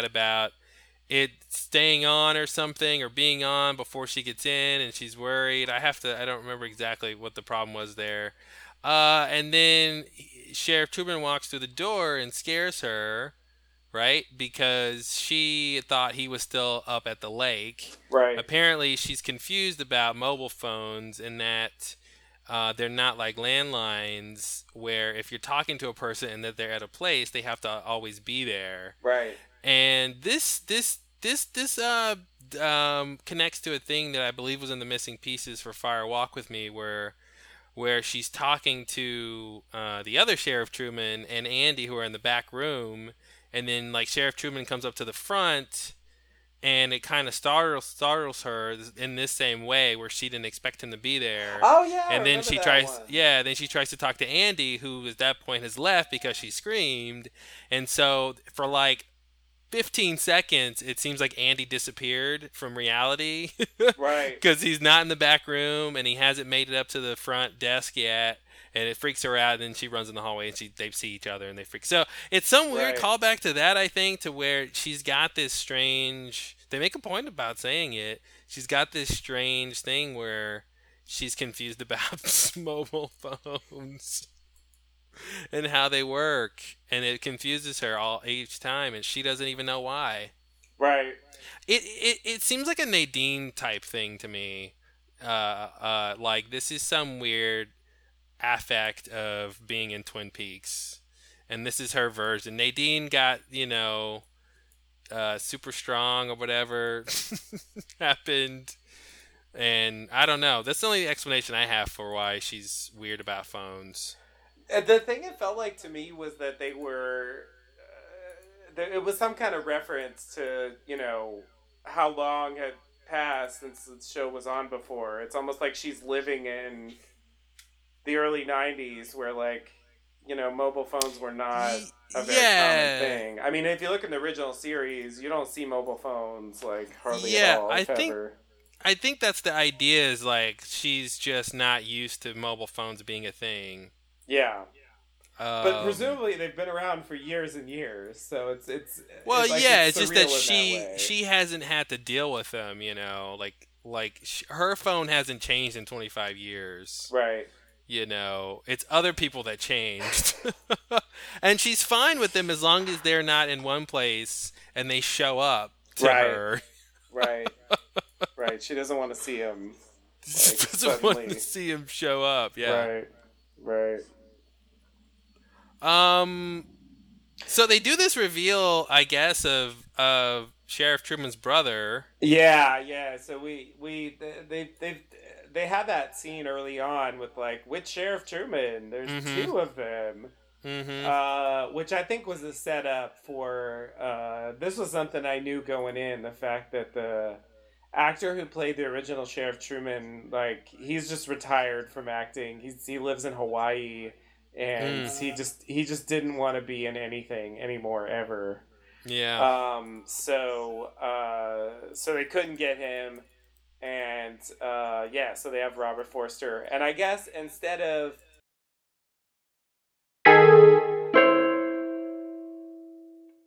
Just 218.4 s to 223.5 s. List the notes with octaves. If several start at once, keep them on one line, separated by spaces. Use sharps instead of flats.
D#3 G#4 A4 G#6 B6 D#7
E4 C5 C#5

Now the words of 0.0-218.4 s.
about it staying on or something or being on before she gets in, and she's worried. I have to. I don't remember exactly what the problem was there. Uh, and then Sheriff Truman walks through the door and scares her, right? Because she thought he was still up at the lake Right. apparently she's confused about mobile phones in that uh, they're not like landlines where if you're talking to a person and that they're at a place they have to always be there Right. and this this this this uh um connects to a thing that i believe was in the missing pieces for fire walk with me where where she's talking to uh, the other sheriff truman and andy who are in the back room and then like sheriff truman comes up to the front and it kind of startles startles her in this same way where she didn't expect him to be there Oh yeah. And then she tries one. yeah then she tries to talk to andy who at that point has left because she screamed and so for like 15 seconds it seems like andy disappeared from reality Right. because he's not in the back room and he hasn't made it up to the front desk yet and it freaks her out and then she runs in the hallway and she they see each other and they freak so it's some weird Right. callback to that i think to where she's got this strange they make a point about saying it she's got this strange thing where she's confused about mobile phones and how they work and it confuses her all each time and she doesn't even know why Right. it it, it seems like a Nadine type thing to me. Uh, uh, like this is some weird affect of being in Twin Peaks, and this is her version. Nadine got you know, uh, super strong or whatever happened, and I don't know. That's the only explanation I have for why she's weird about phones. The thing it felt like to me was that they were uh, there, it was some kind of reference to you know how long had passed since the show was on before it's almost like she's living in the early 90s where like you know mobile phones were not a very yeah. common thing. I mean, if you look in the original series, you don't see mobile phones like hardly Yeah, at all. I think- ever. I think that's the idea. Is like she's just not used to mobile phones being a thing. Yeah, but Um, presumably they've been around for years and years, so it's it's. Well, it's like yeah, it's, just that she way. she hasn't had to deal with them. You know, like like her phone hasn't changed in 25 years. right. You know, it's other people that changed, and she's fine with them as long as they're not in one place and they show up to Right. her. Right. right. She doesn't want to see him. Like, doesn't want to see him show up. Yeah. Right. Right. Um. So they do this reveal, I guess, of of Sheriff Truman's brother. Yeah, yeah. So we we they they they had that scene early on with like which Sheriff Truman. There's Mhm. two of them, Mm-hmm. uh, which I think was a setup for. Uh, this was something I knew going in. The fact that the actor who played the original Sheriff Truman, like he's just retired from acting. He's he lives in Hawaii. And Mm. he just he just didn't want to be in anything anymore ever. yeah. Um, so uh, so they couldn't get him, and uh, yeah, so they have Robert Forster, and I guess instead of